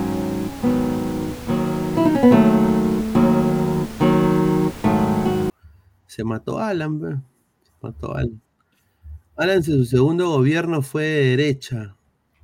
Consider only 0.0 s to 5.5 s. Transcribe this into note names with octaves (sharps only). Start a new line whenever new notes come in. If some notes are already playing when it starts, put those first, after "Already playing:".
Already playing: G#2 D#3 F#3 C#4
G#2 D#3 F#3 B3
D#2 D#3 F#3
E4
D#4
C#4
B3
D#2 D#3 F#3 A3
D#2 D#3 F#3
D#2 D#3 F#3
G#2 D#3 F#3 A3
F#4